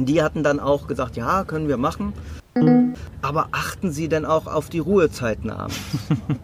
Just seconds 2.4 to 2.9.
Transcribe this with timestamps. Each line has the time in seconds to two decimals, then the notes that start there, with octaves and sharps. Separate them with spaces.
2.56 B3
2.62 D#3
2.67 B3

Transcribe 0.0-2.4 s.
die hatten dann auch gesagt, ja, können wir machen,